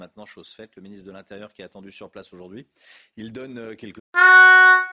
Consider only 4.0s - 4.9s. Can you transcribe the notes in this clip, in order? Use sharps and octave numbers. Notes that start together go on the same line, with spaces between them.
F#4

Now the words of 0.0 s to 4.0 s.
maintenant chose faite. Le ministre de l'Intérieur qui est attendu sur place aujourd'hui. Il donne euh, quelques